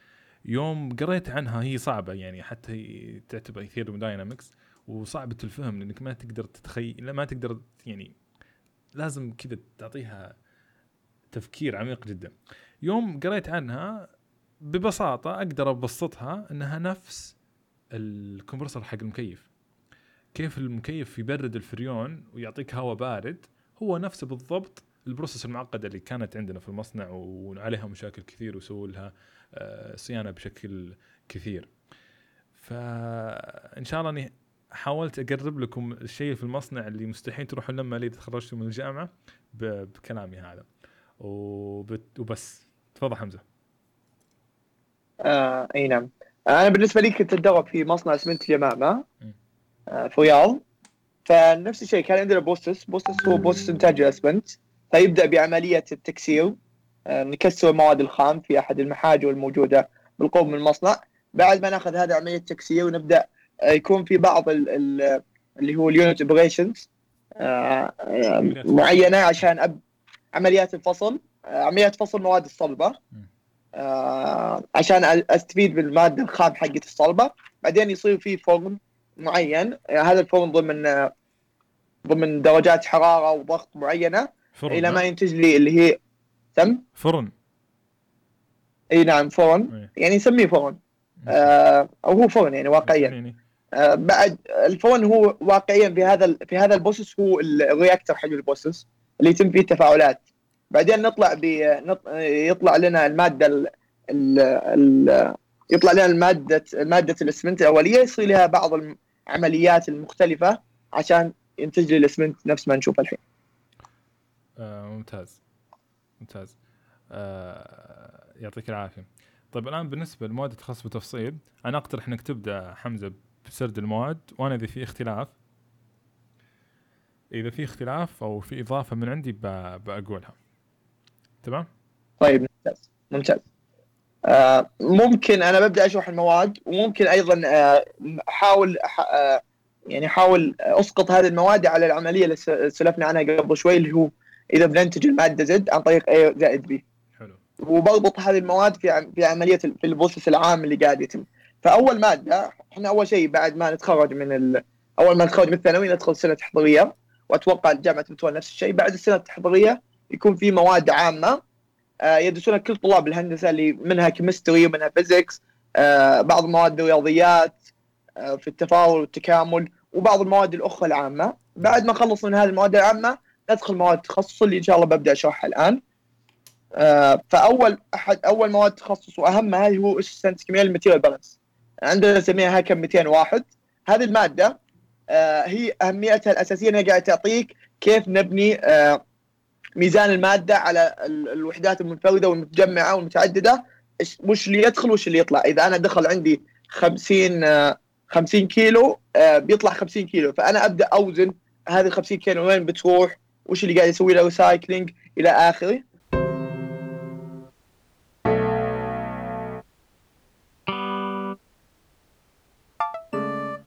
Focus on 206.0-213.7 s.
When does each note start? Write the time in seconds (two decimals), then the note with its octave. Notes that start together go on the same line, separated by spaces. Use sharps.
206.13 C3 D#3 E3 F#3 C5
208.25 B1 A3
210.68 G3 B3
212.80 F5 A5 D6
212.94 E5
213.13 C#3 G#3 A3 D5 E7